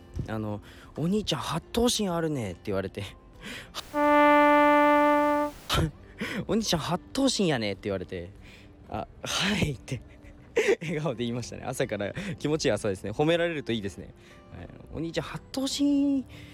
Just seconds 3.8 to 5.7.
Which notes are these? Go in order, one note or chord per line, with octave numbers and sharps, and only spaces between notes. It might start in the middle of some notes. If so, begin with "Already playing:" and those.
D4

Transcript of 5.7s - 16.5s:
「お兄ちゃん八頭身やね」って言われて「あはい」って。笑顔で言いましたね。朝から気持ちいい朝ですね。褒められるといいですね、はい、お兄ちゃん八頭身